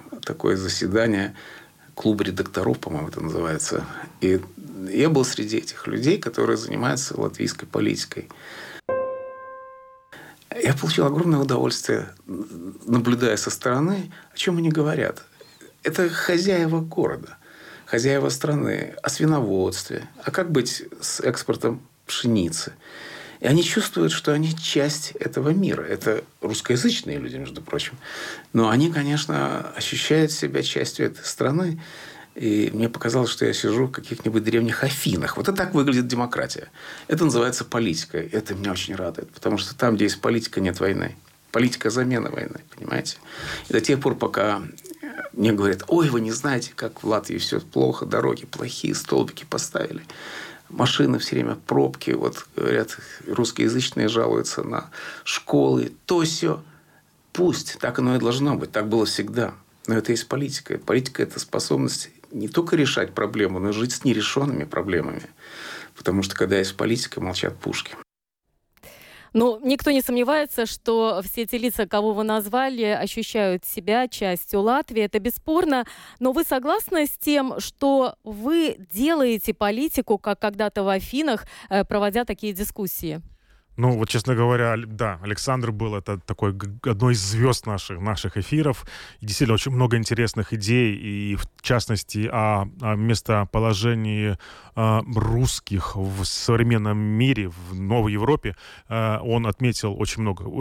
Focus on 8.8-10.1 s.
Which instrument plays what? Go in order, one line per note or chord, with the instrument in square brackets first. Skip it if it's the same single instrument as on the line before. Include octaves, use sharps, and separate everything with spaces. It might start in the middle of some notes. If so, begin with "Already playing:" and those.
[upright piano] C5